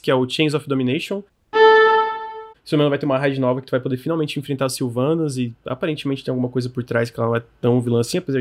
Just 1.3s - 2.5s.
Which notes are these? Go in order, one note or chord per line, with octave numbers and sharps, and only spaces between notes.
A4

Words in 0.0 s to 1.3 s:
que é o Chains of Domination.